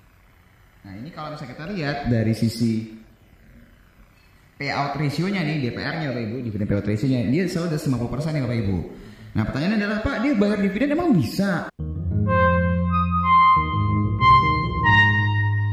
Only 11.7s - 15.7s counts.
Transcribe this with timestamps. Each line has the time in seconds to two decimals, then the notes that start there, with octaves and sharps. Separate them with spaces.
11.79 D#2 D#3
11.95 F2 F3
12.11 G#2 G#3
12.28 F2 F3 C5
12.92 D#6
13.24 C6
13.57 D#2 D#3
13.73 G#2
13.89 G#2
14.04 A#1 A#2
14.20 C2 C3 C6
14.42 D#2 D#3
14.63 A#1 A#2
14.84 G#2 A#5